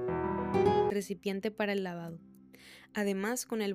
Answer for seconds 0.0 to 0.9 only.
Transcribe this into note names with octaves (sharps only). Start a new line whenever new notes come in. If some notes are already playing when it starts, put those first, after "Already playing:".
Already playing: B2
E2
G3
B3
B2 G4
G#4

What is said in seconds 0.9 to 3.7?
recipiente para el lavado. Además, con el